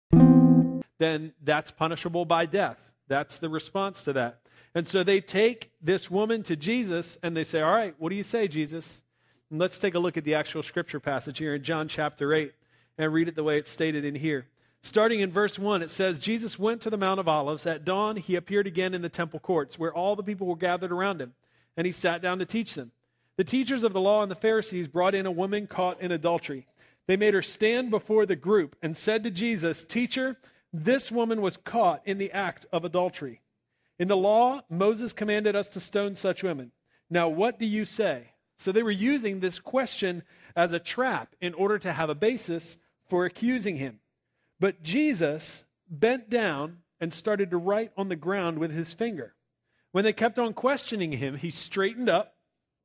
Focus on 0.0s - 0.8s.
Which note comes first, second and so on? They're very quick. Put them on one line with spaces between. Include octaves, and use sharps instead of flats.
E3 B3 C4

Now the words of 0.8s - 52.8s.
then that's punishable by death. That's the response to that. And so they take this woman to Jesus and they say, All right, what do you say, Jesus? And let's take a look at the actual scripture passage here in John chapter 8 and read it the way it's stated in here. Starting in verse 1, it says, Jesus went to the Mount of Olives. At dawn, he appeared again in the temple courts, where all the people were gathered around him, and he sat down to teach them. The teachers of the law and the Pharisees brought in a woman caught in adultery. They made her stand before the group and said to Jesus, Teacher, this woman was caught in the act of adultery. In the law, Moses commanded us to stone such women. Now, what do you say? So they were using this question as a trap in order to have a basis for accusing him. But Jesus bent down and started to write on the ground with his finger. When they kept on questioning him, he straightened up